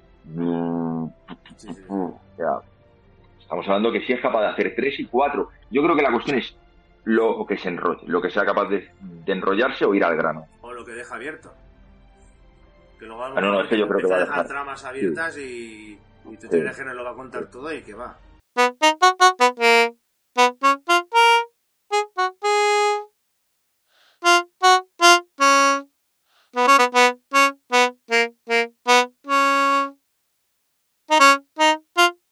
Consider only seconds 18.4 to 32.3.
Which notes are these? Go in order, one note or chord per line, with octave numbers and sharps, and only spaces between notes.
B3
D#4
F#4
F#4
B3
A#3
B3
C#4
F4
A#4
G#4
F#4
G#4
F4
F#4
F4
C#4
B3
C#4
B3
B3
C#4
B3
A#3
A#3
B3
C#4
D#4
C#4
D#4
F4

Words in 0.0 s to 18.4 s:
Mm, estamos hablando que sí es capaz de hacer tres y cuatro. Yo creo que la cuestión es lo que se enrolle, lo que sea capaz de, enrollarse o ir al grano. O lo que deja abierto. Que luego ah, no, no, es que yo creo que va a dejar tramas abiertas y, y tú tienes que no lo va a contar todo y que va.